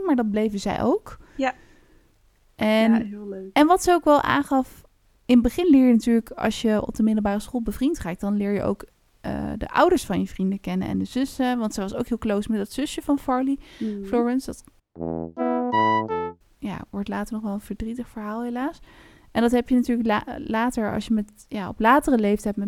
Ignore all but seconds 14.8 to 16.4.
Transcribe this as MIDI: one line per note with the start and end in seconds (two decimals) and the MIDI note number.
14.98 15.24 40
15.38 15.70 59
15.38 15.59 64
15.72 16.05 45
15.72 15.99 83
16.09 16.29 41
16.09 16.28 69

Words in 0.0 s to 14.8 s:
Maar dat bleven zij ook. Ja. En ja, heel leuk. En wat ze ook wel aangaf, in het begin leer je natuurlijk, als je op de middelbare school bevriend raakt, dan leer je ook eh, de ouders van je vrienden kennen en de zussen. Want ze was ook heel close met dat zusje van Farley, Mm. Florence. Dat